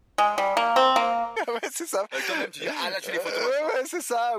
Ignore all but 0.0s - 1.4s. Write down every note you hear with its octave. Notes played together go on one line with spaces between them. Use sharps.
G#3
G3
A#3
C4
A#3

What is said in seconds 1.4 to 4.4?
ouais, c'est ça. Avec tu dis ah là tu les photos. Ouais, ouais, c'est ça.